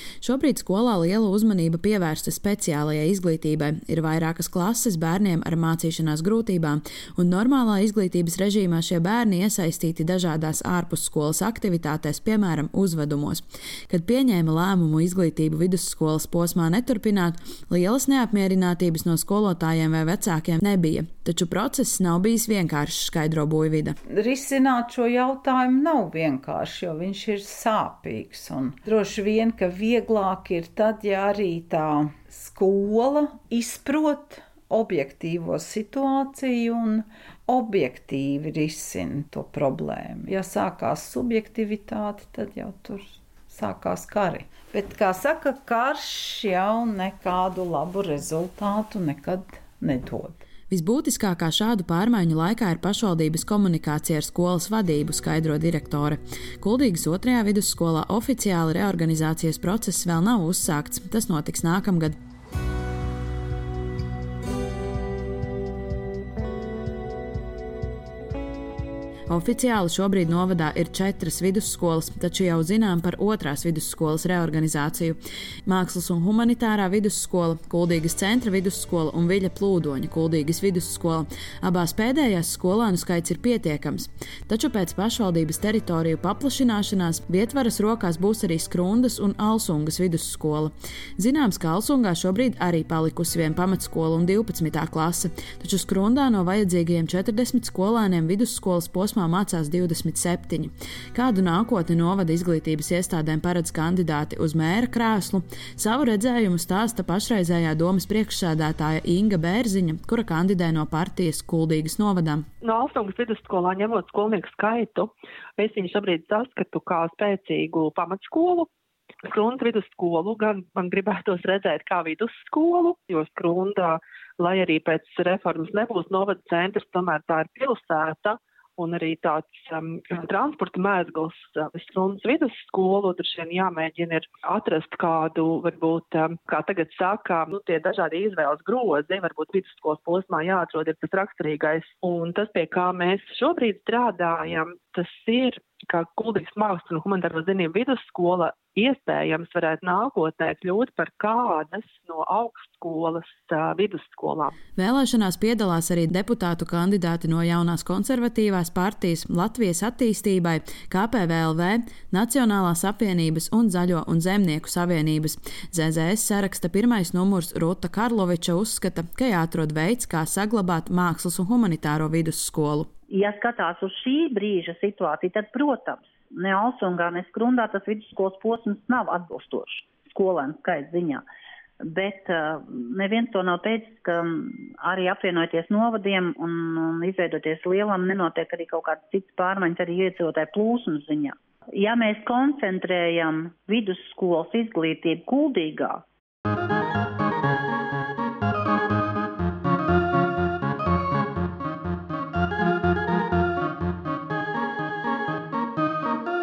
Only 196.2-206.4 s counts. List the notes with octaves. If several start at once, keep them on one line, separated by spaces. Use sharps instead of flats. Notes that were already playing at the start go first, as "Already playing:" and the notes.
G#2 D#4
F4
D#3 G#3 G#4
A#4
G#5
G#2 F5
D#3 G#3 C#5
A#4
C#3 G#4
A#3 C#4
C#3
A#3 C#4
G#2 F5
D#5
G#3 D#4 C#5
G#4
G#2 D#4
G#3 D#4
F2
C#3 F3 C#4
D#4
F2 F4
C#3 F3 C#4
F2
C#3 G#3
D#5
F2 C#5
C#3 G#3
F2
D#3 C#4
F2
D#3 C#4
F2 F5
G#4
F3 G#3
F4
F2 F4
G#4
F3 G#3 A#4
A#4
F2 F4
D#3 C#4
F2
D#3 C#4
D#3 G#4
A#3 C#4
D#3
A#3 C#4
D#3
A#3 C#4
D#3 D#4
A#3 C#4
F4